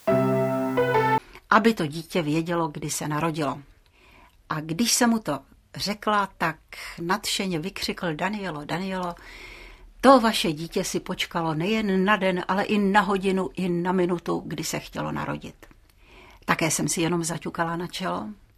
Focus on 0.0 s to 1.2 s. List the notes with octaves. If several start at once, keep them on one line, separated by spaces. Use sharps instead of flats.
C3 G3 E5
B4
A4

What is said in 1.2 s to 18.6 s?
aby to dítě vědělo, kdy se narodilo. A když se mu to řekla, tak nadšeně vykřikl Danielo, Danielo, to vaše dítě si počkalo nejen na den, ale i na hodinu, i na minutu, kdy se chtělo narodit. Také jsem si jenom zaťukala na čelo.